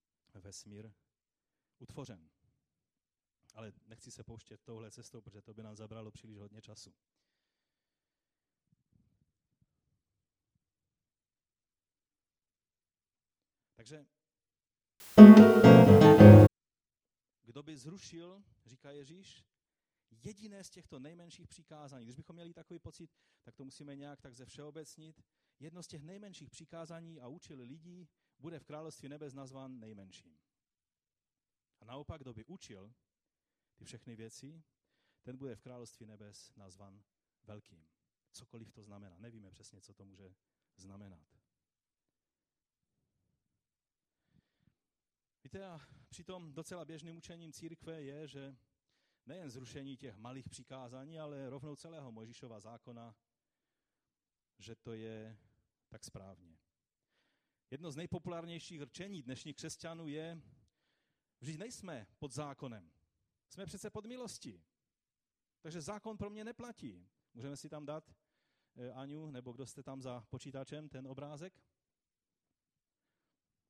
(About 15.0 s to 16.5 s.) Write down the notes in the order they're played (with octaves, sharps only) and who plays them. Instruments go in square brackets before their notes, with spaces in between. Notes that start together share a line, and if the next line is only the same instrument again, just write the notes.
[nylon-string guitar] G#3 A3 B3 F#4 G#4
F#4 A#4
B2 F3 A3 A#3 C#4
G2 D3
D#3 A4
E2 G#2 D#3 D#4 F4 C#5